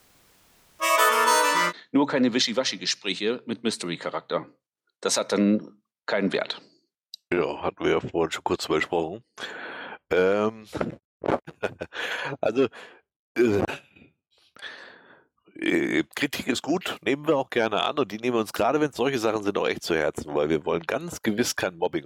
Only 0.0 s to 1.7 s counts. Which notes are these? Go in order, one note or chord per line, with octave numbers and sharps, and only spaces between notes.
E4 C#5 D#5
A4 B4 D#5
A#3 A4
D#4 B4
D4
F3 B5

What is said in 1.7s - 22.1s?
nur keine Wischiwaschi-Gespräche mit Mystery-Charakter. Das hat dann keinen Wert. Ja, hatten wir ja vorhin schon kurz besprochen. Ähm, also, äh, Kritik ist gut, nehmen wir auch gerne an und die nehmen wir uns gerade, wenn es solche Sachen sind, auch echt zu Herzen, weil wir wollen ganz gewiss kein Mobbing